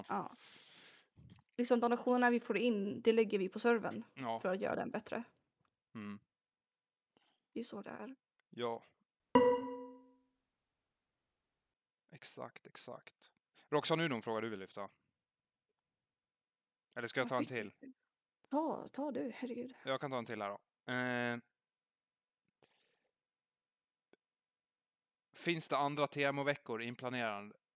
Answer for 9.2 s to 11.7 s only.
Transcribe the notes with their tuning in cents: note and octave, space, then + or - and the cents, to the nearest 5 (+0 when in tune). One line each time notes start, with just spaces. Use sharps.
C4 +0 B4 +0 B5 -15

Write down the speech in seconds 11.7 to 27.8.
exakt, exakt. Roxanne, nu någon fråga du vill lyfta? Eller ska jag ta en till? Ja, ta du, herregud. Jag kan ta en till här då. Eh... Finns det andra temoveckor inplanerade,